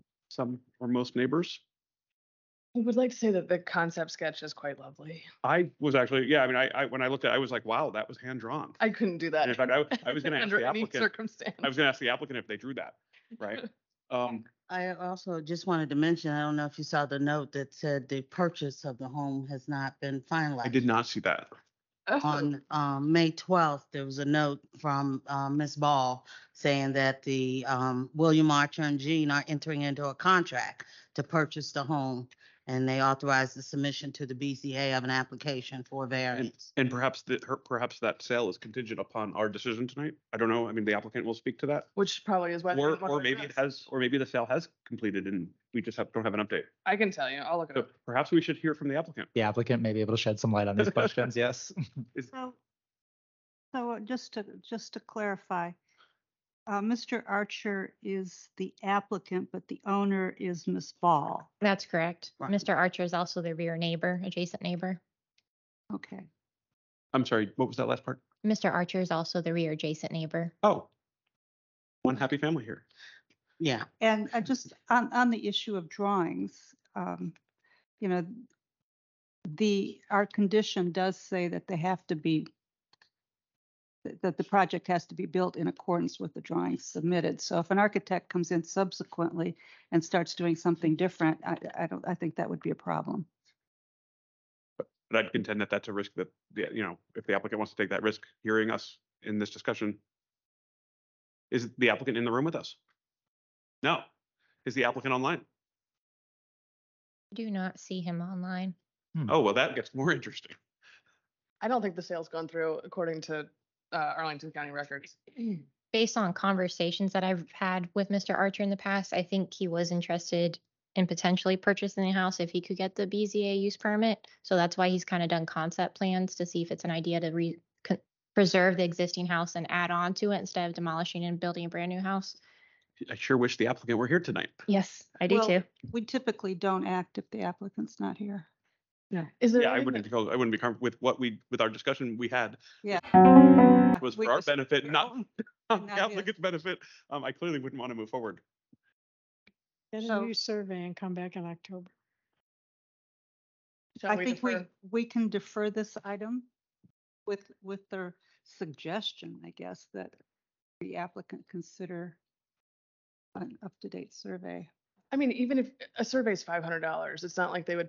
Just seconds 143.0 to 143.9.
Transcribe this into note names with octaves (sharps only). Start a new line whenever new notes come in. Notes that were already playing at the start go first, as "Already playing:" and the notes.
F#3
C4
C#4
B3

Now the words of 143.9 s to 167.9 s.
which was we for our just- benefit, not Not the his. applicant's benefit. Um, I clearly wouldn't want to move forward. Get a So- new survey and come back in October. Shall I think we, we can defer this item with, with their suggestion, I guess, that the applicant consider an up-to-date survey. I mean, even if a survey is five hundred dollars, it's not like they would